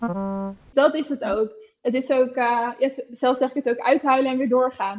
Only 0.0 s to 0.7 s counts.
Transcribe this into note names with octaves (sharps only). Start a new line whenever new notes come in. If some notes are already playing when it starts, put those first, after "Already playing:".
A#3
F3
G3